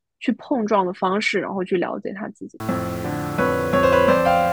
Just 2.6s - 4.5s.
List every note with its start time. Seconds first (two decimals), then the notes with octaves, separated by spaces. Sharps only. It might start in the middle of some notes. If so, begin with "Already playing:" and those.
Already playing: A2
2.69 F2
3.04 D3
3.38 F2 B4 C#5
3.73 F2 C#5
3.83 C5
3.92 B4 C#5
4.08 F2 C5 D5
4.25 F5 G5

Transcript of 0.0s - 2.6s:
去碰撞的方式，然后去了解他自己。